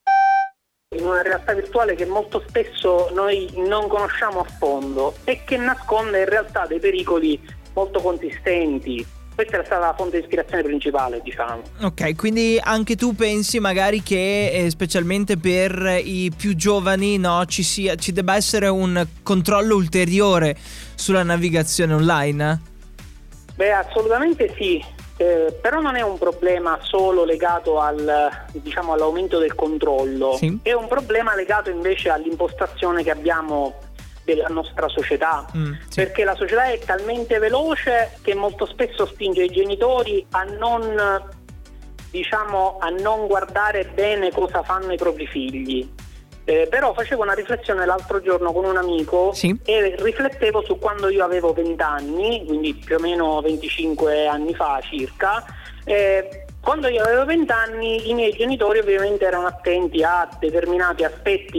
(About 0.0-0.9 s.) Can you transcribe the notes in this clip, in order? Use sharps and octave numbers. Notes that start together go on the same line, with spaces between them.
G5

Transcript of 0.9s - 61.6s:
in una realtà virtuale che molto spesso noi non conosciamo a fondo e che nasconde in realtà dei pericoli molto consistenti. Questa è stata la fonte di ispirazione principale, diciamo. Ok, quindi anche tu pensi magari che eh, specialmente per i più giovani no, ci, sia, ci debba essere un controllo ulteriore sulla navigazione online? Beh, assolutamente sì, eh, però non è un problema solo legato al, diciamo, all'aumento del controllo, Sì. è un problema legato invece all'impostazione che abbiamo della nostra società. Mm, sì. Perché la società è talmente veloce che molto spesso spinge i genitori a non, diciamo, a non guardare bene cosa fanno i propri figli. Eh, però facevo una riflessione l'altro giorno con un amico Sì. e riflettevo su quando io avevo 20 anni, quindi più o meno 25 anni fa circa. Eh, quando io avevo 20 anni i miei genitori ovviamente erano attenti a determinati aspetti